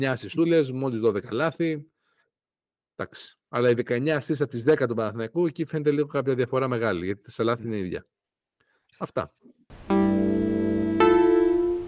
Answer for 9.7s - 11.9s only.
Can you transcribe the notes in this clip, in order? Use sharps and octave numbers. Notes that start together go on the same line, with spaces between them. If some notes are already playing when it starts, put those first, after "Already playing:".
G2 G3 A3 E4
F4 A4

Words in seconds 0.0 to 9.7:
ασιστούλε, μόλις 12 λάθη. Εντάξει. Αλλά οι 19 ασίστ από τις 10 του Παναθηναϊκού, εκεί φαίνεται λίγο κάποια διαφορά μεγάλη, γιατί τα λάθη είναι ίδια. Αυτά.